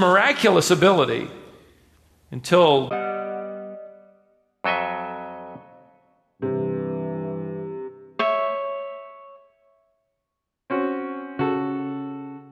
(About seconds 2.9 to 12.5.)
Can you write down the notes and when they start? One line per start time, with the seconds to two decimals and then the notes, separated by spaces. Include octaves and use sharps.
2.91 G3 B3 D#5 F#5
4.64 F2 F#3 A4 D#5 E5
6.42 G2 C3 E3
8.19 C#5 E5
10.70 C4 C#4 F#4
11.39 C#3 F#4 A4